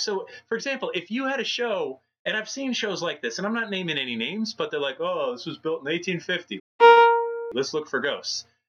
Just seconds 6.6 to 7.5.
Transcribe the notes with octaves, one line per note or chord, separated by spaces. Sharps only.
A#4